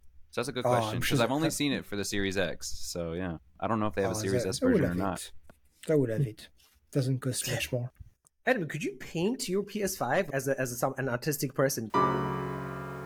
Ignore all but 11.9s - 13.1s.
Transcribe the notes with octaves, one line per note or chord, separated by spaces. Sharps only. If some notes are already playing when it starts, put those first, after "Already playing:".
D2 C#3 F#3 B5 D6